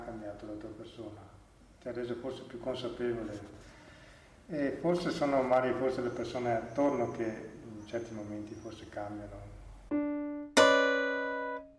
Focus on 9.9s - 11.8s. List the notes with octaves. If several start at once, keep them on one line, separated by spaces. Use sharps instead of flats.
D4
C#4 B4 D5 D#5 C6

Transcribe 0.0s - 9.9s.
cambiato la tua persona, ti ha reso forse più consapevole e forse sono magari forse le persone attorno che in certi momenti forse cambiano.